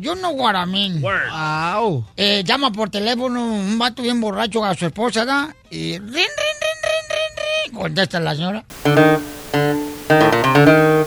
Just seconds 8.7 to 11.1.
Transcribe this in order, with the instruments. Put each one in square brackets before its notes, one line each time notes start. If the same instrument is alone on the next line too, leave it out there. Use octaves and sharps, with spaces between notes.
[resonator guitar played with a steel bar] D3
D#3
D3
D#3
A2
A#2
C3
D3
D#3